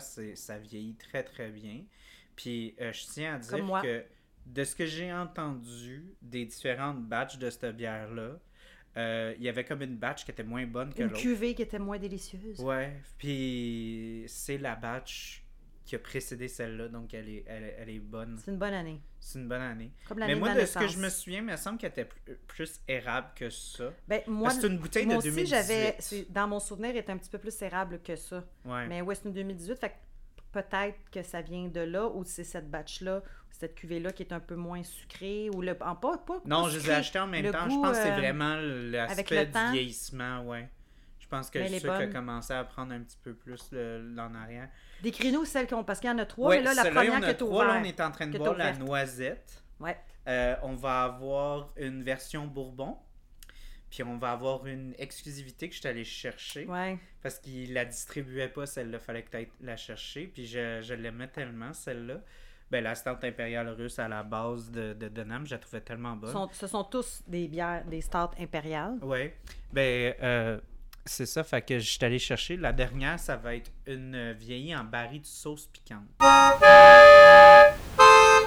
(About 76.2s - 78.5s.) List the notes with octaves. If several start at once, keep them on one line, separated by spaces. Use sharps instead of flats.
C#4 A#5 D#6
G#4 D5 G#5
A4 C5 C6 D#6 E6 G6